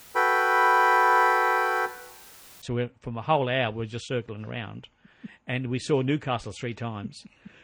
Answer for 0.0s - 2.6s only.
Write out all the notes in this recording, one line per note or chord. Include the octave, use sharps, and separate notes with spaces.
F#4 A4 B4 G5 B5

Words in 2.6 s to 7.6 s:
So we from a whole hour we were just circling around, and we saw Newcastle three times,